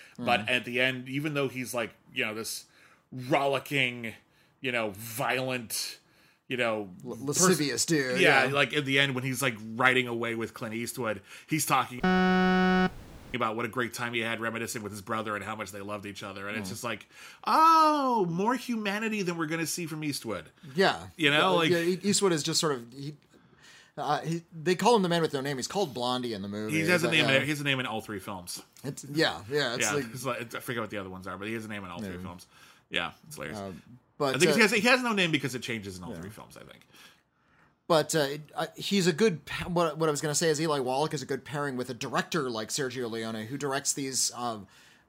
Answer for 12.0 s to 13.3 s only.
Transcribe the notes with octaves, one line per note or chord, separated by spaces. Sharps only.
F#3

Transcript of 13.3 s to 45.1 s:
about what a great time he had reminiscing with his brother and how much they loved each other, and it's just like, oh, more humanity than we're gonna see from Eastwood. Yeah, You know, Uh, like- yeah, Eastwood is just sort of he, uh, he. They call him the man with no name. He's called Blondie in the movie. He has a name. yeah, He has a name in all three films. it's, yeah, yeah. It's yeah, like, it's like- I forget what the other ones are, but he has a name in all three films. Yeah, it's hilarious. but I think uh, he, has, he has no name because it changes in all three films. I think. But uh, uh, he's a good. What, what I was going to say is Eli Wallach is a good pairing with a director like Sergio Leone, who directs these um,